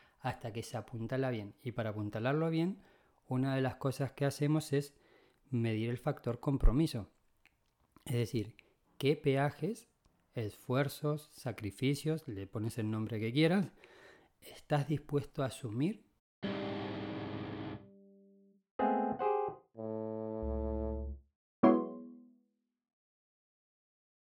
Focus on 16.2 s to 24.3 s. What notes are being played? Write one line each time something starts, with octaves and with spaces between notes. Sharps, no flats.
C2 G#2 G3
G#3 A3 B3 C4 G#4
G4 G#4 C5 F#5
A2
C#2
F#3 G#3 B3 E4 C#5 C6